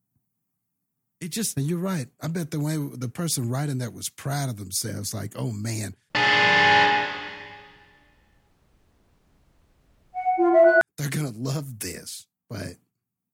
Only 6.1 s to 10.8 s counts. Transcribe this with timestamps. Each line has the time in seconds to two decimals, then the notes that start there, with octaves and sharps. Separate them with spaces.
6.15 D4 G#4
10.14 F#5
10.38 F4
10.54 E5
10.65 F#6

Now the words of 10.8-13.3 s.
they're gonna love this. But